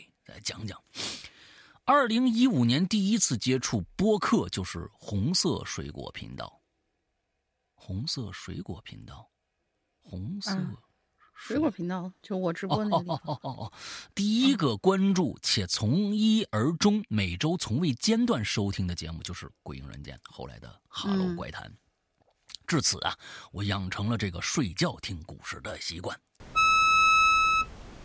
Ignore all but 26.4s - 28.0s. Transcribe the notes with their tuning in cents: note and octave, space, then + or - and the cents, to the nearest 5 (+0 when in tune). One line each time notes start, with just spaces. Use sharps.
E6 -25